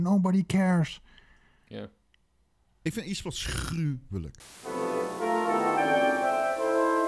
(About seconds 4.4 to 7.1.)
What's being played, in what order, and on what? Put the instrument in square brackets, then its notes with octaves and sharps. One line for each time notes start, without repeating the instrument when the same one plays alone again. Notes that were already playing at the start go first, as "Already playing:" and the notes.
[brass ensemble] B1 G2 C3 F3 A3 B3
A3 F4 A#4
D#3 B3 E4 F#4 G4 A4
G#1 F2 C#4 D5 G5
C5 E5
D#4 E4 A4 C5